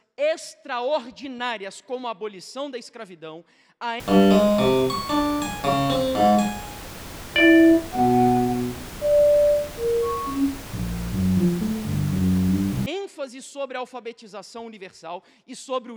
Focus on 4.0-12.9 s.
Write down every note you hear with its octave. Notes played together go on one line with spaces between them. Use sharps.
G2
G#3
C3
C#6
D4
G#5
C#3
C4
G#2
G#5
E4 D5
B2 F#5
D5
A#4
C#6
C#4
A#1
F#2
F3
A3
G1
F#2
G2
C2